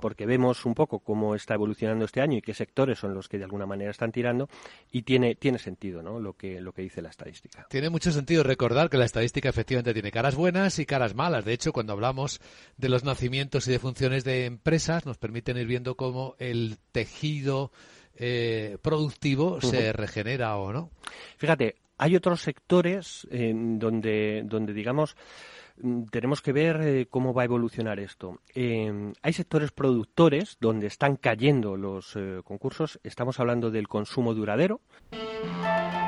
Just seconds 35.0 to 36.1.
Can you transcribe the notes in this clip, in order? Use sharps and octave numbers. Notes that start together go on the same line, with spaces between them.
A3
F2
A4 E5 D6
F4
A4 D#5